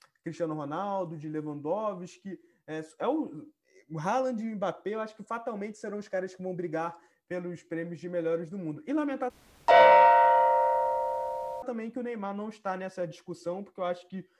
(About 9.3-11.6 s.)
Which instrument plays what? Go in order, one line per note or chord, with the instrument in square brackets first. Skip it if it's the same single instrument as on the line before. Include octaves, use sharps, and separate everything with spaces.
[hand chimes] C5 D5 E5 F5 A#5